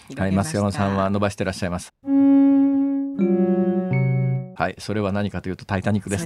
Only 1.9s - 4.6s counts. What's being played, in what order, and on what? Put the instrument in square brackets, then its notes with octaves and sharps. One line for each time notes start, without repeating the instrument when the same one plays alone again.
[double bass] C#4
[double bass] F#3 [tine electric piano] G3 F4
[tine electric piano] C3 C#7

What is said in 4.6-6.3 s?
はい、それは何かというとタイタニックですね。